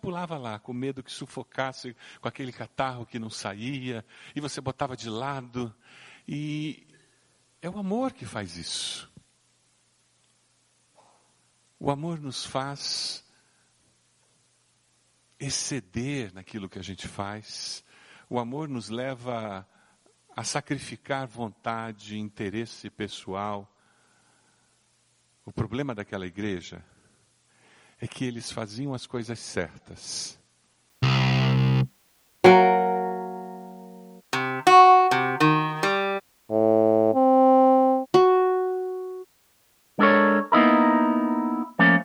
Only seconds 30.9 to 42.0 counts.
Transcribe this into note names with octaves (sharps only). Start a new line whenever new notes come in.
C2
F#3 A#3 A#4
C3
F#4
C3
D#3
G3
A2
C4
F#4
G#3 D4 A4 A#4 C#5
A#3 B3 D#4 E4 A#4
F3 A3 A#3 C#4